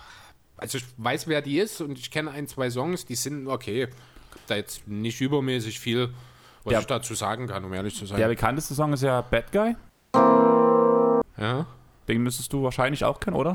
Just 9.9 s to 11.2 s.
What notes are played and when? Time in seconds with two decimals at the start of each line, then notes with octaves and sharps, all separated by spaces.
10.14 E3 A#3 C4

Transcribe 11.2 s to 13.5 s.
ja, Den müsstest du wahrscheinlich auch kennen, oder?